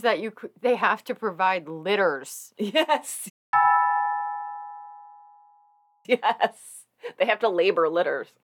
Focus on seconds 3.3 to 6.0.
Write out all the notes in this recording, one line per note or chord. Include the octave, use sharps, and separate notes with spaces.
G5 G#5 B5 E6 A6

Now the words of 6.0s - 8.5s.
yes. They have to labor litters.